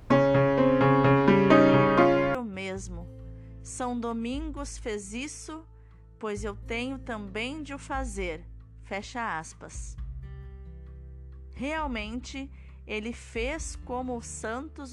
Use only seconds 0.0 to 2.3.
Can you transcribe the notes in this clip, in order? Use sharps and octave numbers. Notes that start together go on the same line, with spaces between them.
C#3 C#4
C#3
C4
C#3
C#3
G3
C#4 D#4
C#3
C#4 F4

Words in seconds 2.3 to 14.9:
o mesmo. São Domingos fez isso, pois eu tenho também de o fazer. Fecha aspas. Realmente, ele fez como os santos